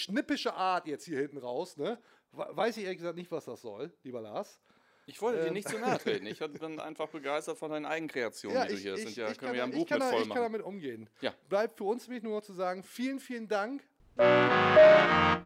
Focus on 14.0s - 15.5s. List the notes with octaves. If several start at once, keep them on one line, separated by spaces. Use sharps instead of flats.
B2 F#3 D4 D5
G#2 D#3 F#3 B3
D3 F3 G#3 D#4 F#4 D#5
F2 D#3 A#3 D#4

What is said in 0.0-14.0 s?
schnippische Art jetzt hier hinten raus, ne? we- Weiß ich ehrlich gesagt nicht, was das soll, lieber Lars. Ich wollte Ähm. dir nicht zu nahe treten. Ich bin einfach begeistert von deinen Eigenkreationen, die du hier hast. Sind ja, können kann, wir ja ein ich Buch kann, mit da- voll ich kann damit umgehen. Ja. Bleibt für uns nämlich nur noch zu sagen, vielen, vielen Dank